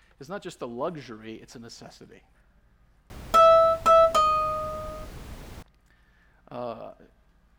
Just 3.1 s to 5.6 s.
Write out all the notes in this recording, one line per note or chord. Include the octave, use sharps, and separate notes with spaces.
E5
E5
D#5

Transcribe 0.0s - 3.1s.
is not just a luxury, it's a necessity.